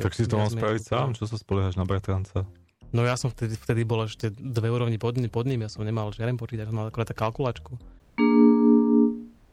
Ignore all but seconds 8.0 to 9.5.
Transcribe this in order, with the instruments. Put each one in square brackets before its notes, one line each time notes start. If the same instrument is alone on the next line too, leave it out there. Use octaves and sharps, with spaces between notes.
[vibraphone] A#3 D4 G#4